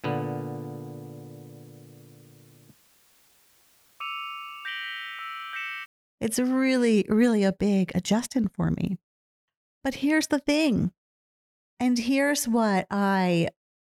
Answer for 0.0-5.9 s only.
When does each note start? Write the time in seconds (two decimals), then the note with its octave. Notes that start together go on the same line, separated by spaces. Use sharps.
0.04 A#2 D3 B3
4.00 D6 E6 C#7 D#7 F7
4.65 G6 A#6 B6 D7 F#7 G7
4.84 B6 G7
5.19 E6
5.53 G6 A#6 B6 C#7 E7